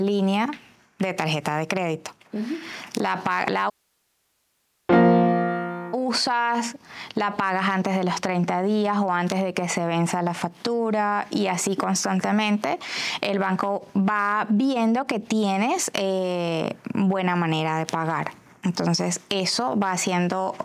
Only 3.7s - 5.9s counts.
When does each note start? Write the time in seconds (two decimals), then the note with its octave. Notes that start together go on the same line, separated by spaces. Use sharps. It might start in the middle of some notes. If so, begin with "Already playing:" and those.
4.89 F3 A#3